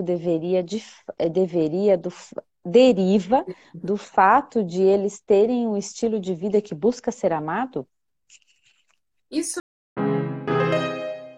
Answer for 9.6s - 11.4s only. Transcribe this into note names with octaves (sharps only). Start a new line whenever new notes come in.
C#3 E3 G#3 C4
C3 E3 C4 G#4
C5
D#5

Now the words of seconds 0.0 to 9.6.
deveria, de, eh, deveria do, deriva do fato de eles terem um estilo de vida que busca ser amado? Isso